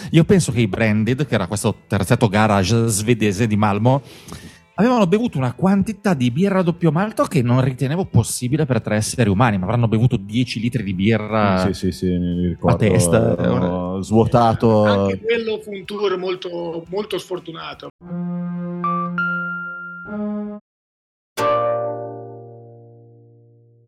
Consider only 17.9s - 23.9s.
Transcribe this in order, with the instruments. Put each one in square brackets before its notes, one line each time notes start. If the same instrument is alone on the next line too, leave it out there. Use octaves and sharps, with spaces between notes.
[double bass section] F3
[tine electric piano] D6
F6
[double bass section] G#3
[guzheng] A#2 D4 G4 C5 C#5 F5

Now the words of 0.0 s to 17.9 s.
Io penso che i Branded, che era questo terzetto garage svedese di Malmo, avevano bevuto una quantità di birra a doppio malto che non ritenevo possibile per tre esseri umani, ma avranno bevuto 10 litri di birra Sì, sì, sì, ricordo. a testa. Ho svuotato. Anche quello fu un tour molto, molto sfortunato.